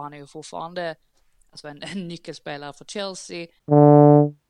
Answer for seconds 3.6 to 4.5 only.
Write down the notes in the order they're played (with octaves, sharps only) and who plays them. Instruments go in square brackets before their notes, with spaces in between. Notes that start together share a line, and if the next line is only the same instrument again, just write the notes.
[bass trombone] D3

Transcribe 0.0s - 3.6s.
Han är ju fortfarande alltså en, en nyckelspelare för Chelsea.